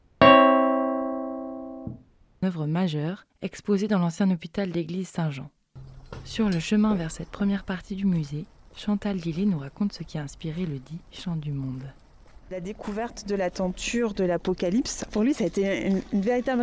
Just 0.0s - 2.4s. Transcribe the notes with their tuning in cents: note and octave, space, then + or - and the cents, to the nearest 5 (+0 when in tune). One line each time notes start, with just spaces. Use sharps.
C4 +10 E4 -20 C#5 +0